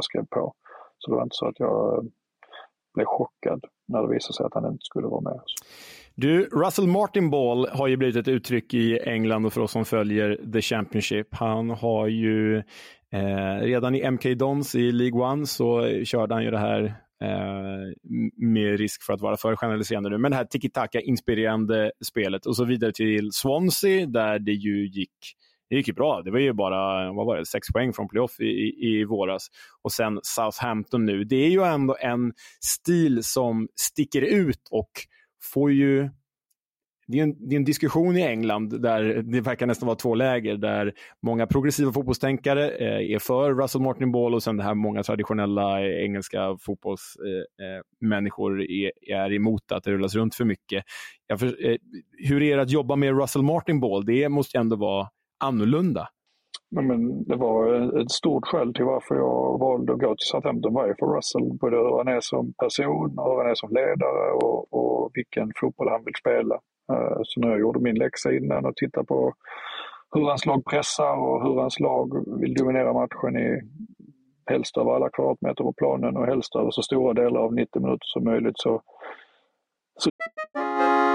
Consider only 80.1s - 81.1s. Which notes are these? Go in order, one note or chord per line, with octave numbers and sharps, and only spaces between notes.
E5
D#5
C#4 F4 G#4 D5
C5